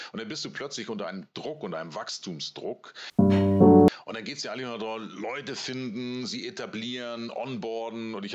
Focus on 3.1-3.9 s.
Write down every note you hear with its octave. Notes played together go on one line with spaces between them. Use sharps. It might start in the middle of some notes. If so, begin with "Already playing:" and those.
G2
F#3 A3 D4 F#4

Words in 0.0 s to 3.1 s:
Und dann bist du plötzlich unter einem Druck, unter einem Wachstumsdruck